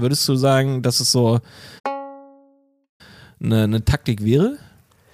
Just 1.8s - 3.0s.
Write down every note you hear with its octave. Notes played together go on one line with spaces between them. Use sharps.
C#4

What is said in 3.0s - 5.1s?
eine, eine Taktik wäre?